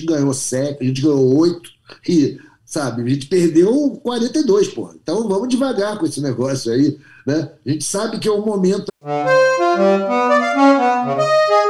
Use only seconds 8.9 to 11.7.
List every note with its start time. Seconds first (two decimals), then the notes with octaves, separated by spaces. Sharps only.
9.04 D3
9.26 C5
9.60 F4
9.75 G3
10.08 B3
10.29 D5
10.41 F5
10.55 C#4
10.78 B3
11.04 C#3
11.18 D#5
11.50 G#4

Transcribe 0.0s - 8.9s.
ganhou sete, a gente ganhou oito, e, sabe, a gente perdeu 42, pô. Então vamos devagar com esse negócio aí, né? A gente sabe que é um momento